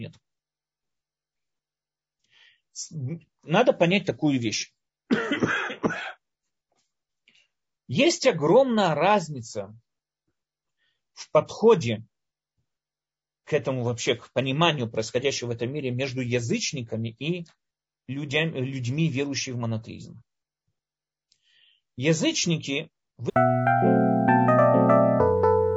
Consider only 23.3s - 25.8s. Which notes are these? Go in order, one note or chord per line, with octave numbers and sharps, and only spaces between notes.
B2 E5 F#5
F5 G5
F#3 A3 C4
B2 G5 A5
D#5
D5 E5
F#3 A3 C4
D5 E5
F#2 A4 B4
A4 B4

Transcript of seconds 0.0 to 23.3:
нет. Надо понять такую вещь. Есть огромная разница в подходе к этому вообще, к пониманию происходящего в этом мире между язычниками и людьми, людьми верующими в монотеизм. Язычники, в